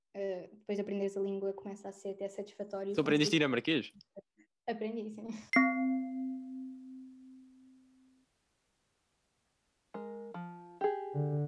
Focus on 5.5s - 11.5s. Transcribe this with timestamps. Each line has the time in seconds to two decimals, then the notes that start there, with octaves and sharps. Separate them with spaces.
5.53 C4 C7
9.94 G#3 A#4
10.34 F3
10.81 G4 G#4
11.14 D3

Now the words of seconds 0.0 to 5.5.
uh, depois de aprenderes a língua começa a ser até satisfatório. Tu aprendeste dinamarquês? Aprendi, sim.